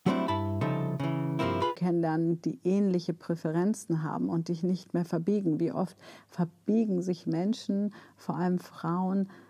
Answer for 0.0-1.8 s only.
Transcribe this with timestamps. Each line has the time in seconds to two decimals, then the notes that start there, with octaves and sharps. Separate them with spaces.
0.06 F#3 G3 A3 C4 D4 E4
0.28 G2 E4 A5 B5
0.61 C2 C#3 F3 D#4 A4 E5
1.00 C#3 E3
1.39 G2 C3 F3 A#3 C4 E4
1.62 F4 G#4 B4 B5